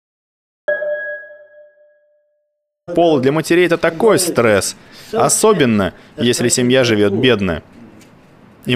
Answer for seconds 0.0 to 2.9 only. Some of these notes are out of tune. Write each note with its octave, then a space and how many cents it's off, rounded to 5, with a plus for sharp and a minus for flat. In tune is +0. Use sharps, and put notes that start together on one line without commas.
D5 +20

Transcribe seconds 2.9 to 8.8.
полу. Для матерей это такой стресс. Особенно, если семья живет бедно. И